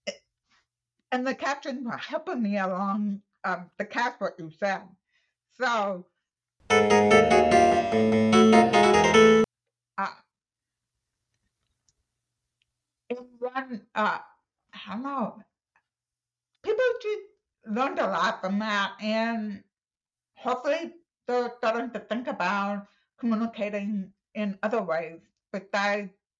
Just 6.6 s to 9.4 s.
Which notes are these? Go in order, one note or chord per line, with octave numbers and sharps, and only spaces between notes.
G#2 A4 B4
G#2 G#4 A#4
D#2 G4 A4
D#2 F#4 G#4
G2 F4 G4
G2
A2
A2
A3 E4 F#4
C2 D#4 F4
G#3 D#4 F4
E4 F#4
E2 G#4 A#4
A#4 C5
A3 A4 B4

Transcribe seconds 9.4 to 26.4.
uh, in one, uh, I don't know, people just learned a lot from that, and hopefully they're starting to think about communicating in other ways besides